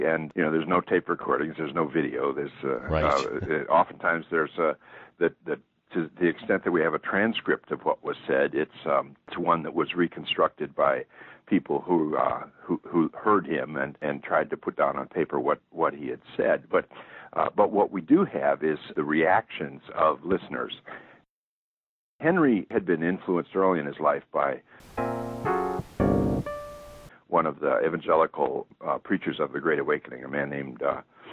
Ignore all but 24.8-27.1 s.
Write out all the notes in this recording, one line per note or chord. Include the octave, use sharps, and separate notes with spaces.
A#2 C4 A#4 E5 G#5
F#3 C#4 F4 F#4 G#4 A4
G1 C2 A#3 C#5 D5
D5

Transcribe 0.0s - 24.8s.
And you know, there's no tape recordings, there's no video. There's uh, right. uh, oftentimes there's uh, that that to the extent that we have a transcript of what was said, it's um, it's one that was reconstructed by people who uh, who who heard him and and tried to put down on paper what what he had said. But uh, but what we do have is the reactions of listeners. Henry had been influenced early in his life by